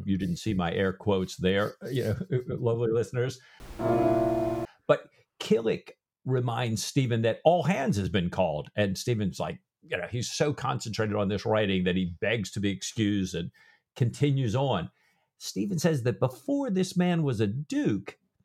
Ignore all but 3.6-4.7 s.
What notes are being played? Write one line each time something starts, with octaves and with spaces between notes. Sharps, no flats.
C2 A#2 E4
F4
D4 E4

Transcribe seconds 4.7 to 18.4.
But Killick reminds Stephen that all hands has been called. And Stephen's like, you know, he's so concentrated on this writing that he begs to be excused and continues on. Stephen says that before this man was a duke,